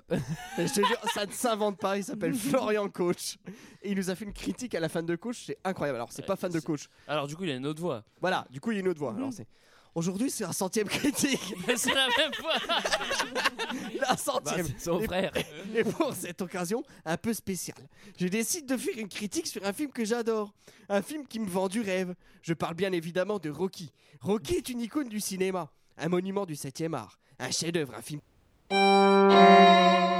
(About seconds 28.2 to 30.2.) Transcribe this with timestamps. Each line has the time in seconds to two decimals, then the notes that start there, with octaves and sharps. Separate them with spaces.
28.71 G3 G5
29.30 F#3 F4